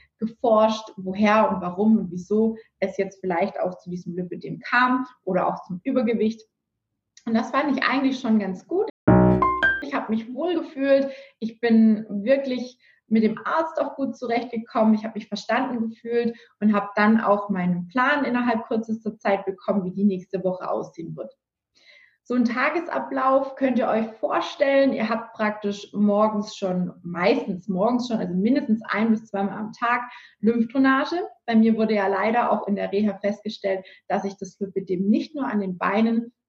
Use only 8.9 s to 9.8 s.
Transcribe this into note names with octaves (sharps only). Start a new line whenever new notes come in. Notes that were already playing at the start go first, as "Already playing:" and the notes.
B1
C6
G6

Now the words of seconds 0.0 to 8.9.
geforscht, woher und warum und wieso es jetzt vielleicht auch zu diesem Lipidem kam oder auch zum Übergewicht. Und das fand ich eigentlich schon ganz gut.